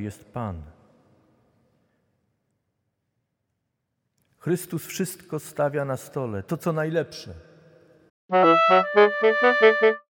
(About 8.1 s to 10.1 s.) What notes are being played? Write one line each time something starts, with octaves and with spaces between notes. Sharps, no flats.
F#3
E3 E5
F#3
D5
G#3
A3 D5
B3
A3
A3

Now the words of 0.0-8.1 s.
jest Pan. Chrystus wszystko stawia na stole, to co najlepsze.